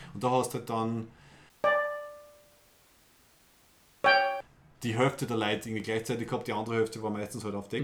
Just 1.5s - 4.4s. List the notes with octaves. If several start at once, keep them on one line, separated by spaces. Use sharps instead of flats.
D5
C#5 G5